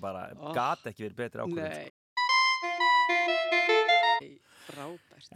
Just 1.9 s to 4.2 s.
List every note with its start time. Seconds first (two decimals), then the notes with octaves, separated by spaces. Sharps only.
2.17 B5
2.29 C6
2.63 F4
2.80 B5
3.09 F4
3.28 E5
3.52 F4
3.69 A4
3.89 F5
4.03 A#5